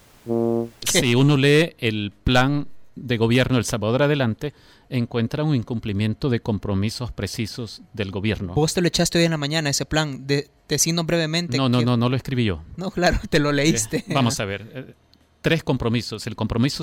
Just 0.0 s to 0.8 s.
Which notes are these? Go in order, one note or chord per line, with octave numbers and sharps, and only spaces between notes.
A#2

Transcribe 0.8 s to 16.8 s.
si uno lee el plan de gobierno El Salvador Adelante, encuentra un incumplimiento de compromisos precisos del gobierno. Vos te lo echaste hoy en la mañana, ese plan, de, brevemente. No, no, no, no lo escribí yo. No, claro, te lo leíste. Eh, vamos a ver. Tres compromisos. El compromiso